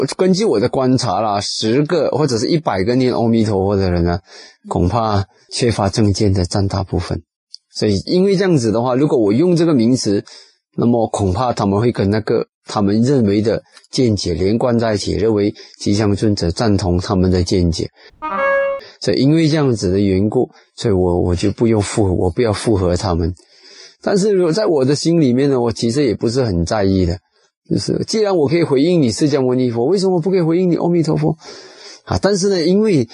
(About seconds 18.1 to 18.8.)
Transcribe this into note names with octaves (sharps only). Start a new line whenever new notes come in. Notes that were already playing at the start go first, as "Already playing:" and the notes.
D#4
G3
C#5